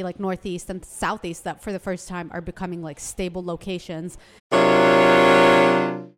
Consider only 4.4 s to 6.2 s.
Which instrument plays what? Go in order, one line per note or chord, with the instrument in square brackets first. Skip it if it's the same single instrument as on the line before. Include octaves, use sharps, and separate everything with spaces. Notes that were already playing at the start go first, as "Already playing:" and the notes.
[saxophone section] C3 F#3 D4 F4 A#4 C#5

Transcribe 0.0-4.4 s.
like Northeast and Southeast, that for the first time are becoming like stable locations.